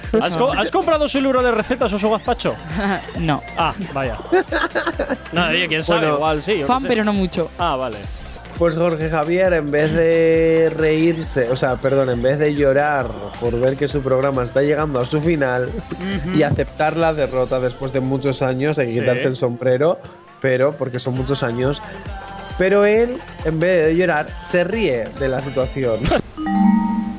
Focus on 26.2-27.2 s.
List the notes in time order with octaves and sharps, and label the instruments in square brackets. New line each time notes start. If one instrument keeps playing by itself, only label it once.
[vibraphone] D#4
G3
A3
A#3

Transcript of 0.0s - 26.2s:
¿Has, No. co- has comprado su libro de recetas o su gazpacho? no. Ah, vaya. Nada, oye, quién sabe, Bueno, igual sí. Fan, pero no mucho. Ah, vale. Pues Jorge Javier, en vez de reírse, o sea, perdón, en vez de llorar por ver que su programa está llegando a su final y aceptar la derrota después de muchos años, hay que Sí. quitarse el sombrero, pero porque son muchos años. Pero él, en vez de llorar, se ríe de la situación.